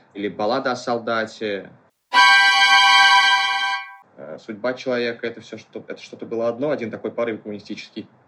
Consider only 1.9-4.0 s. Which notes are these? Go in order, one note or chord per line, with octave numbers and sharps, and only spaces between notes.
G5 B5 C#6 G6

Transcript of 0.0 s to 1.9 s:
или «Баллада о солдате»,